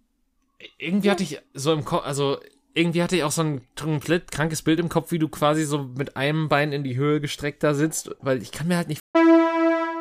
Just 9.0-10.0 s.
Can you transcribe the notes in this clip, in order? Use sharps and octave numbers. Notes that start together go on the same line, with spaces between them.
E4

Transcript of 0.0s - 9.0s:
irgendwie hatte ich so im Kopf, also irgendwie hatte ich auch so ein komplett krankes Bild im Kopf, wie du quasi so mit einem Bein in die Höhe gestreckt da sitzt, weil ich kann mir halt nicht